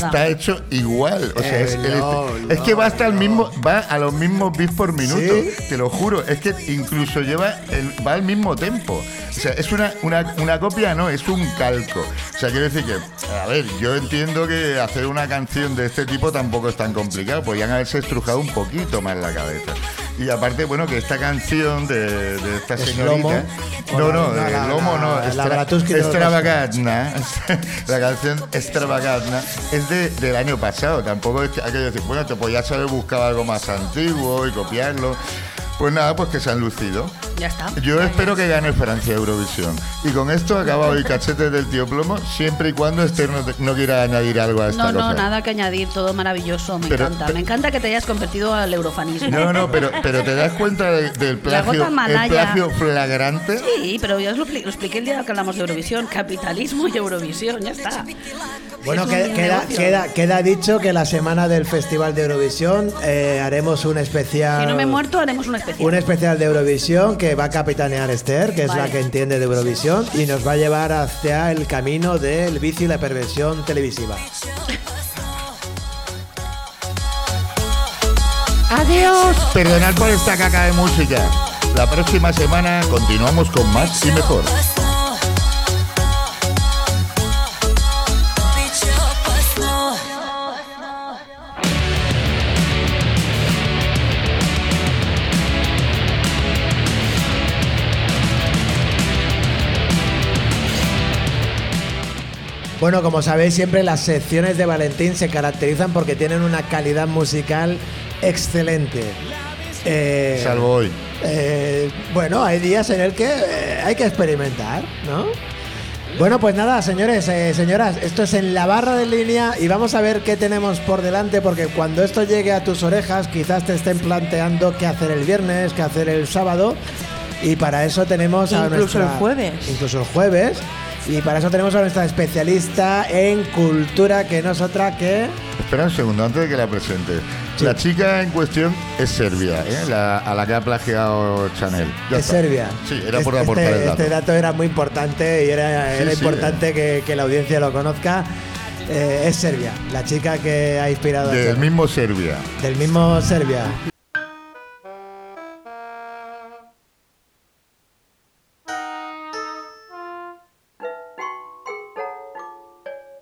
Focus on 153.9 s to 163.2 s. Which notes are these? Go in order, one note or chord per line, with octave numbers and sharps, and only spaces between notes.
D#4 G6
B4
G3
E4
A#3
D#4 A#4 F#5 G5
A4
F4
D4 D#4 B4 E5
D#4 F#4 G5 C6 C#6
G#4 A#4 G5 C6
D#4 A4 C#5 F#5 A#5
D#4 F4 D6
C#5 D5 G#5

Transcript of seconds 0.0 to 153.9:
Está hecho igual. O sea, Eh, es, el no, es que va hasta el mismo, va a los mismos bits por minuto. ¿Sí? Te lo juro. Es que incluso lleva el, va al mismo tempo. O sea, es una, una, una copia, no, es un calco. O sea, quiero decir que, a ver, yo entiendo que hacer una canción de este tipo tampoco es tan complicado. Podrían haberse estrujado un poquito más la cabeza. Y aparte, bueno, que esta canción de, de esta Es señorita. Lomo. No, no, la- Lomo no. la- la Extra- extravagantna. La canción Extravagantna es de, del año pasado. Tampoco es que hay que decir, bueno, te podías haber buscado algo más antiguo y copiarlo. Pues nada, pues que se han lucido. Ya está. Yo espero que gane Francia Eurovisión. Y con esto acaba hoy Cachetes del Tío Plomo, siempre y cuando Esther no, quiera añadir algo a esta No, no, cosa. nada que añadir, todo maravilloso, me Pero- encanta. pero- me encanta que te hayas convertido al eurofanismo. No, no, pero, pero te das cuenta de- del La plagio, el plagio flagrante. Sí, pero ya os lo, expli- lo expliqué el día que hablamos de Eurovisión, capitalismo y Eurovisión, ya está. Bueno, Es que- un queda, queda, queda dicho que la semana del Festival de Eurovisión eh, haremos un especial. Si no me he muerto, haremos una especial. Un especial de Eurovisión que va a capitanear Esther, que es Vale. la que entiende de Eurovisión, y nos va a llevar hacia el camino del vicio y la perversión televisiva. Adiós. Perdonad por esta caca de música. La próxima semana continuamos con más y mejor. Bueno, como sabéis, siempre las secciones de Valentín se caracterizan porque tienen una calidad musical excelente. Eh, Salvo hoy. eh, bueno, hay días en el que eh, hay que experimentar, ¿no? Bueno, pues nada, señores, eh, señoras, esto es en la barra de línea y vamos a ver qué tenemos por delante porque cuando esto llegue a tus orejas quizás te estén planteando qué hacer el viernes, qué hacer el sábado y para eso tenemos a Incluso nuestra- el jueves. Incluso el jueves. Y para eso tenemos a nuestra especialista en cultura, que no es otra que... Espera un segundo antes de que la presente. Sí. La chica en cuestión es serbia, ¿eh? La- a la que ha plagiado Chanel. Ya está. Serbia. Sí, era por Este- el dato. Este dato era muy importante y era, Sí, era sí, importante que, que la audiencia lo conozca. Eh, es Serbia, la chica que ha inspirado a Del Chanel. mismo Serbia. Del mismo Serbia,